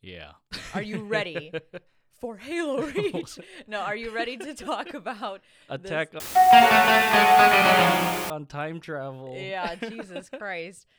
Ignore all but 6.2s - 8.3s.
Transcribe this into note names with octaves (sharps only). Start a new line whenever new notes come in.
F#4
A#3
A4 C#5 F#5
A3
A3 F#4
G#3 A4 C#5 F#5
G#3 B3
G3
F#3 D#4 G#4
F3